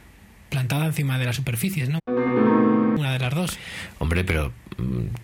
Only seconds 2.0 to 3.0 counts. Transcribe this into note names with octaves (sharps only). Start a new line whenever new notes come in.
B2 B3
C3 C4
B2 B3
A2 A3
D#3 D#4